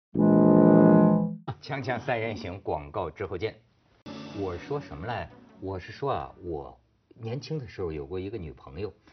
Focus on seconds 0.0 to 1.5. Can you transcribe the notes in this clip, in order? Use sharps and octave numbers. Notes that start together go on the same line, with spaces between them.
A#1 E3 F3 G#3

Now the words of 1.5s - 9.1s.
锵锵三人行，广告之后见。我说什么来？我是说啊，我年轻的时候有过一个女朋友，